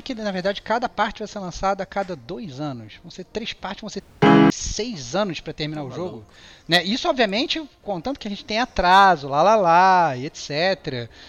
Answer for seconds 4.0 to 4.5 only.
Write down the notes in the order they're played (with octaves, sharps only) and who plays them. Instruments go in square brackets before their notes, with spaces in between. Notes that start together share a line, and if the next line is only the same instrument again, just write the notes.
[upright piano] C#2 C#3 E3 G#4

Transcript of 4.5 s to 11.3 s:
seis anos para terminar Tá o jogo. Né? Isso, obviamente, contando que a gente tem atraso, lá lá lá, e etc.